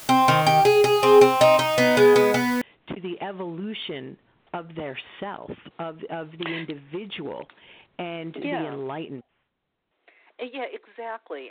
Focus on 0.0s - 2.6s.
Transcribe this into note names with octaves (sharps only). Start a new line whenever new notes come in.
C4
D#3
G4
G#4
G#4
C4
C4
D#4
D#4
B3
G#3
B3
B3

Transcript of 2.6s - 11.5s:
to the evolution of their self, of of the individual and yeah. the enlightened. Uh, yeah, exactly.